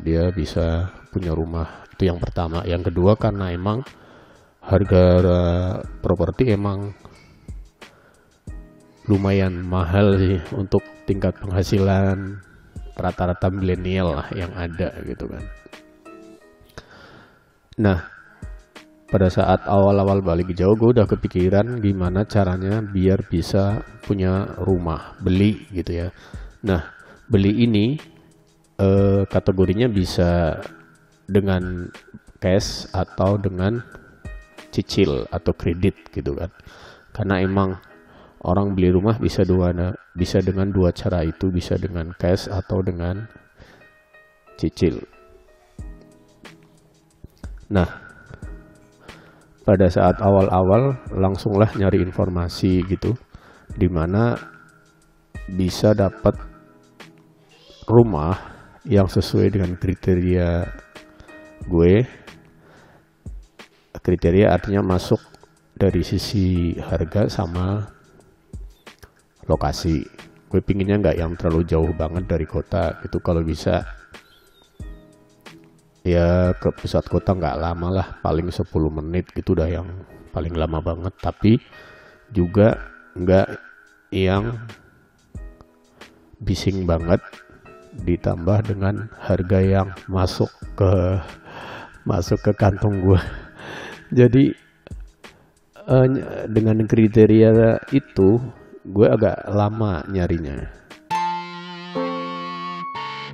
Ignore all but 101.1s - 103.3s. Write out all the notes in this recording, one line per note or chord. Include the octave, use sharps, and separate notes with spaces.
F3 A5 C6
C4 A4 C5 C#6
C#2 A4 A#5